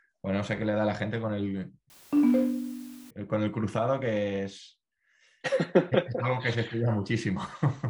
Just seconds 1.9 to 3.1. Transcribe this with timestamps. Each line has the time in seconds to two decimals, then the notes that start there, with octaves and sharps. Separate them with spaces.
2.13 D4
2.23 B3
2.34 C5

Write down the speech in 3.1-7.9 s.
con el cruzado, que es, algo que se estudia muchísimo.